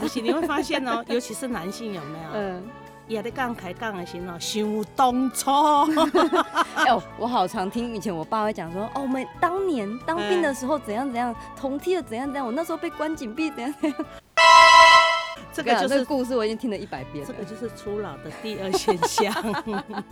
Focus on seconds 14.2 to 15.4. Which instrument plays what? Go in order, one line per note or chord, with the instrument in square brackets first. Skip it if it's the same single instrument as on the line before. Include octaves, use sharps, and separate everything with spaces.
[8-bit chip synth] E5 B5 C6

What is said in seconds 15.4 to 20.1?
这个就是这个故事，我已经听了一百遍。这个就是初老的第二现象。